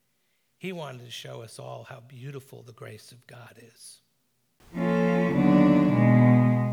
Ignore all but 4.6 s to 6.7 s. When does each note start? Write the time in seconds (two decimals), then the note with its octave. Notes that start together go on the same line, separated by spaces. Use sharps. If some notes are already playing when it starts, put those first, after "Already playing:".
4.74 F3 A#3 C#4 F4 A4
5.32 D#2 D3 F#3 B3 D4
5.92 B2 G#3 B3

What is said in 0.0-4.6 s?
He wanted to show us all how beautiful the grace of God is.